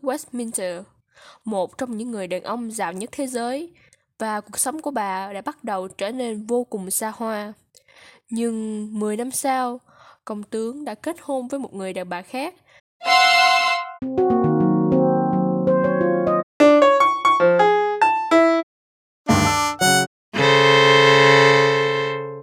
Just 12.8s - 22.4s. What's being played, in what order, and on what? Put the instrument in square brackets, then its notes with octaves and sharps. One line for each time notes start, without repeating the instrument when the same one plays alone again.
[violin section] F5 F#5 C6 E6
[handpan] C4
F#4
A#3
D#3
F#3
C4
F#3
C5
C#5
F4
D#5
[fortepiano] D4
C#5
C#6
C#6
F3
G#4
A5
E4
[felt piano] D2 G2 D#3 [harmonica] D4
[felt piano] A5 D6 E6
[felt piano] C#3 F#3 [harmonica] F#5
[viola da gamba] C#3 A4 C5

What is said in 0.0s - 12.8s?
Westminster, một trong những người đàn ông giàu nhất thế giới, và cuộc sống của bà đã bắt đầu trở nên vô cùng xa hoa. Nhưng 10 năm sau, công tướng đã kết hôn với một người đàn bà khác